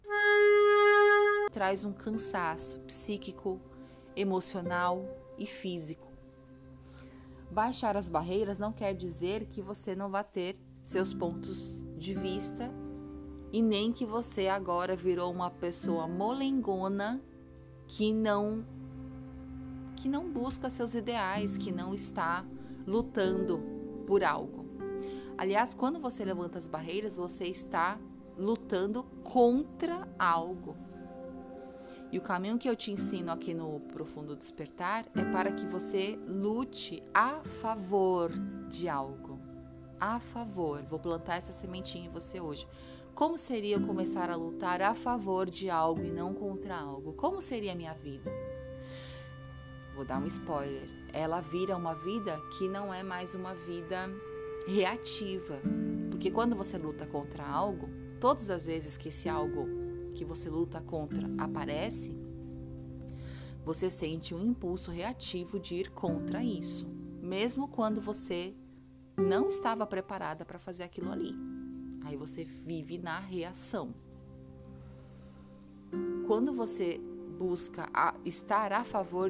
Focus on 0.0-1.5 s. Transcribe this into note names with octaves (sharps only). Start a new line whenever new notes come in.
G#4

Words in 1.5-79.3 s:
traz um cansaço psíquico, emocional, e físico. Baixar as barreiras não quer dizer que você não vai ter seus pontos de vista e nem que você agora virou uma pessoa molengona que não que não busca seus ideais, que não está lutando por algo. Aliás, quando você levanta as barreiras, você está lutando contra algo. E o caminho que eu te ensino aqui no Profundo Despertar é para que você lute a favor de algo. A favor. Vou plantar essa sementinha em você hoje. Como seria eu começar a lutar a favor de algo e não contra algo? Como seria a minha vida? Vou dar um spoiler. Ela vira uma vida que não é mais uma vida reativa. Porque quando você luta contra algo, todas as vezes que esse algo que você luta contra aparece, você sente um impulso reativo de ir contra isso, mesmo quando você não estava preparada para fazer aquilo ali. Aí você vive na reação. Quando você busca estar a favor